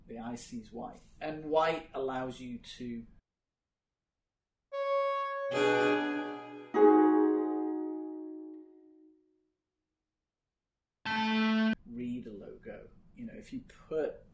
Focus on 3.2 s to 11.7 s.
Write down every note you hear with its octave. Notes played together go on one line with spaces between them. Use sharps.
C#5
B2 D4 G#4
D#4 F#4 G#4 C5
A3 A5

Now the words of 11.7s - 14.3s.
read a logo. You know, if you put